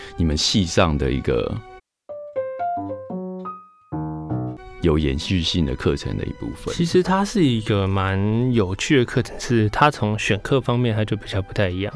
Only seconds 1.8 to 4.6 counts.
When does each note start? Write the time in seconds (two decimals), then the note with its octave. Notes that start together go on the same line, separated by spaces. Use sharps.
2.09 D5
2.36 C5
2.59 F5
2.77 G2
2.89 C5
3.10 F#3
3.45 D#6
3.92 D#2
4.30 B1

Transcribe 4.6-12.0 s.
有延续性的课程的一部分？其实它是一个蛮有趣的课程，是它从选课方面它就比较不太一样。